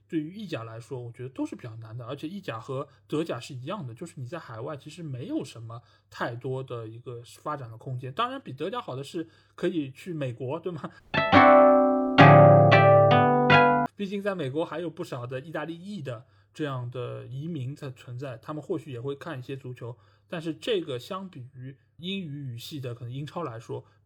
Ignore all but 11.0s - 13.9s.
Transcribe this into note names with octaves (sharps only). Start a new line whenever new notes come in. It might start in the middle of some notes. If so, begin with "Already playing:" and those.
E5 A5
C4 D4 E4 F#4 A4
A2 D3 F3 G4 G#4
G4 D5 E5
B3
B4 F5 G#5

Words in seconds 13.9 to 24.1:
毕竟在美国还有不少的意大利裔的这样的移民在存在，他们或许也会看一些足球。但是这个相比于英语语系的可能英超来说，